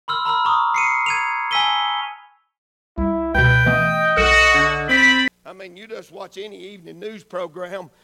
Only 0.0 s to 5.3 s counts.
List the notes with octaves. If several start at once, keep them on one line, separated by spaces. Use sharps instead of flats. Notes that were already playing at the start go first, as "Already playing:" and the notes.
B5 C6 E6 F6
A#5 B5 E6 F6
A#5 C#6 D#6
C7 C#7 D#7
G#6 D#7 F7
G#5 A5 E6 B6 D#7 G7
C2 E4
C#2 B2 B4 G5
E3 A3 B3 D#5
B1 F#4 A4 F6
D3
C4 D5 B5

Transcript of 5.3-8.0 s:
I mean, you just watch any evening news program.